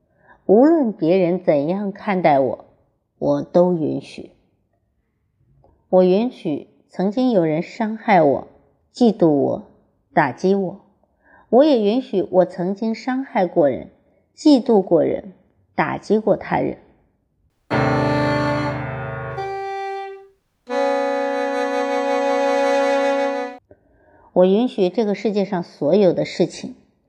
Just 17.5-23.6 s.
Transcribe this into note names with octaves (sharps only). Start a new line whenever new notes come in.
D#2 A2 C3 D4
G4
B3 C#4